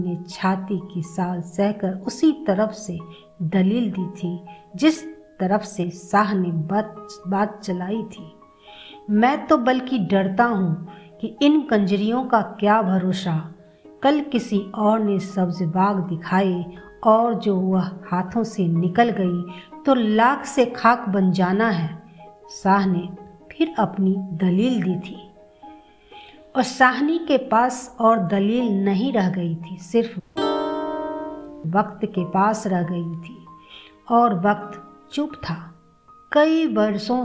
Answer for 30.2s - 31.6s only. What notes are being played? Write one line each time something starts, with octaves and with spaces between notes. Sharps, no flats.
D4 D#4 F4 G4 A4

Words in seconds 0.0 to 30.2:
ने छाती की साल सहकर उसी तरफ़ से दलील दी थी, जिस तरफ़ से शाह ने बात बात चलाई थी। मैं तो बल्कि डरता हूँ कि इन कंजरियों का क्या भरोसा। कल किसी और ने सब्ज बाग दिखाए और जो वह हाथों से निकल गई तो लाख से खाक बन जाना है। शाह ने फिर अपनी दलील दी थी। और साहनी के पास और दलील नहीं रह गई थी, सिर्फ़